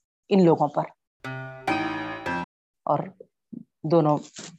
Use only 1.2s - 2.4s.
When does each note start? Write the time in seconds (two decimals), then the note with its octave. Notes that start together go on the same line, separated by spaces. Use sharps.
1.24 C3
1.67 A1 D#4 G5 D#7
2.26 F2 C5